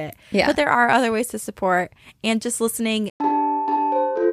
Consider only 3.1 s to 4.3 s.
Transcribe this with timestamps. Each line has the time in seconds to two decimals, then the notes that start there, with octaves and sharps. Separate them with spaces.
3.20 D4 G4 A5
3.68 D4 G4 A5
3.92 C5
4.16 F4 A4